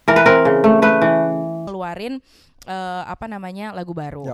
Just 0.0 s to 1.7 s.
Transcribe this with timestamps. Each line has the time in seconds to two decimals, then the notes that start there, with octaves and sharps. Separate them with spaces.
0.08 E3 A#4
0.16 B4
0.26 C4 A#4
0.45 C#3
0.64 A3
0.82 A3 B4
1.02 E3